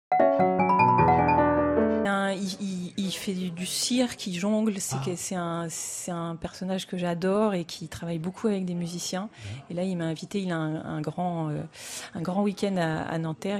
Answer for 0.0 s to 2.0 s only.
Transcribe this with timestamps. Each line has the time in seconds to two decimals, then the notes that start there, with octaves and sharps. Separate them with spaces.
0.12 F#5
0.19 C#4 E5
0.39 F#3 F#5
0.59 F#3 G#5
0.69 B5
0.79 B2 A5
0.88 B5
0.98 E2 A5
1.08 F#5
1.18 D4 G#5
1.28 A5
1.38 D4
1.57 D4
1.77 A3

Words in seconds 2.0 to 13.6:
un, il, il, il fait du, du cirque, il jongle. C'est Ah. c'est un, c'est un personnage que j'adore et qui travaille beaucoup avec des musiciens. Et là, il m'a invité. Il a un, un grand, euh, un grand week-end à, à Nanterre.